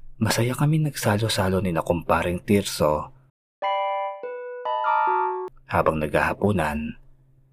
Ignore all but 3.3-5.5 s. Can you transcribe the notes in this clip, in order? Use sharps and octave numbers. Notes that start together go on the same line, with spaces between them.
D5 G5 B5 C7
B4
D#5 A5 B5
A5 A#5 D6 D#6 F6
F#4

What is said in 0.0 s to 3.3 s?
Masaya kami nagsalo-salo ni na kumparing Tirso